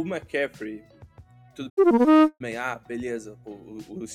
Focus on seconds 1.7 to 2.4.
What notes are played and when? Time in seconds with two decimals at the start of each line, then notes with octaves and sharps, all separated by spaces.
1.78 G4
1.85 F4
1.92 A#3
1.99 B3
2.06 D#4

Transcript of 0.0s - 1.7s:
o McCaffrey, tudo